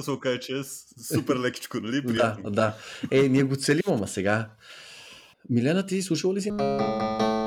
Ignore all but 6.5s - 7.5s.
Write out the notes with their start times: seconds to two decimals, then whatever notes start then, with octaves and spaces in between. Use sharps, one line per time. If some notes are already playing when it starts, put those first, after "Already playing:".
Already playing: G#3
6.59 C#3
6.79 A2
7.00 A2
7.20 A2 A3